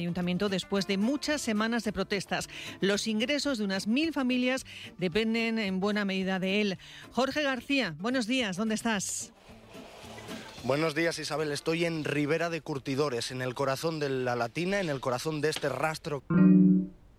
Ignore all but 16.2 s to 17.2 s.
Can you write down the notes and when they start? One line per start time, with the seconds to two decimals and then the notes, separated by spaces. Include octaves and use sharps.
16.30 E3
16.34 F#3
16.37 D4